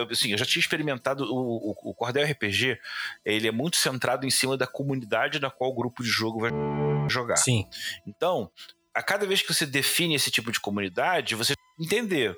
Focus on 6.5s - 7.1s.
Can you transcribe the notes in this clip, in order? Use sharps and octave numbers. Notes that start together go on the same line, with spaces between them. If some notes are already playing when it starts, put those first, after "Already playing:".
Already playing: D2 D3